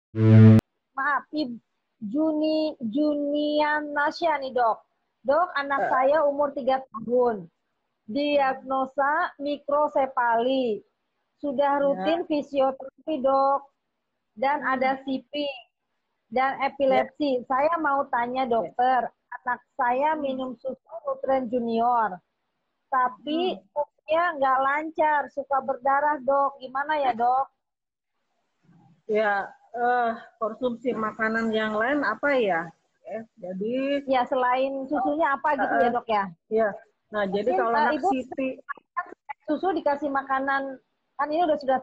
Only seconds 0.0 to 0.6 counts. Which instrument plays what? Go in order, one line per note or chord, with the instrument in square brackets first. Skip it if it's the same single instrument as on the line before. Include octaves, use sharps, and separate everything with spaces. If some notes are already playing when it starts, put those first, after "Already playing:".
[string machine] A2